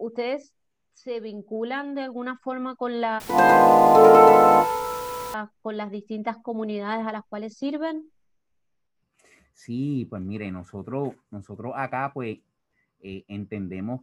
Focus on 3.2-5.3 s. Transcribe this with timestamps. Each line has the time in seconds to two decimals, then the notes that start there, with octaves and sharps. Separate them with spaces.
3.29 D#3 G#3 B3 D4 F4 B4
3.38 C5
3.49 B4
3.95 A4
4.04 A#4
4.15 A4
4.27 B4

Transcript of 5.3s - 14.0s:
con las distintas comunidades a las cuales sirven? Sí, pues mire, nosotros, nosotros acá pues eh, entendemos